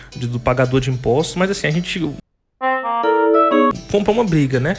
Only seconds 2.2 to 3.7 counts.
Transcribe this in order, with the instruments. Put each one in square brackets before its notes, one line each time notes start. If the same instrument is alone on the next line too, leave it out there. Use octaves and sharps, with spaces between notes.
[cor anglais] C4
A#3
[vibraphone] E4 A4 D5 [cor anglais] A#4
[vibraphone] D5 [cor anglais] E5
[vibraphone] B3 D#4 G#4 [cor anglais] C#5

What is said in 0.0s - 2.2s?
de, do pagador de impostos, mas assim, a gente